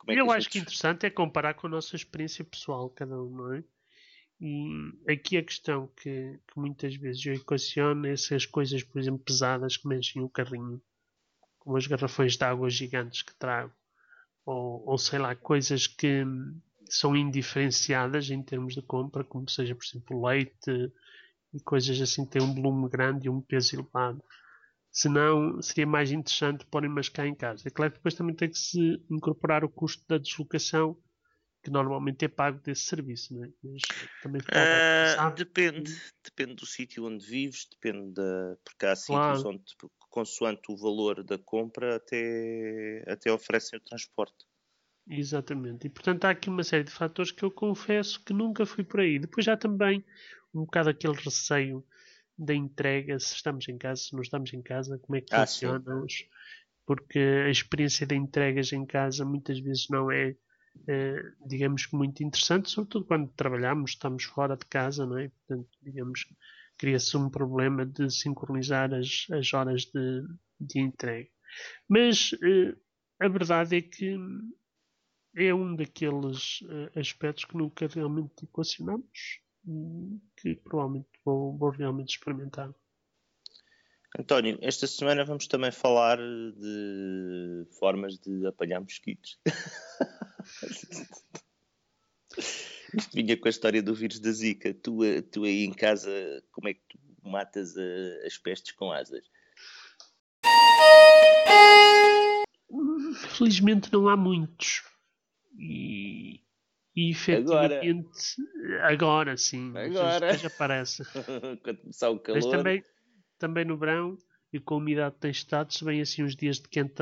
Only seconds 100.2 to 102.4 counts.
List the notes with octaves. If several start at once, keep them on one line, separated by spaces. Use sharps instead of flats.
A#5
D#5
G#4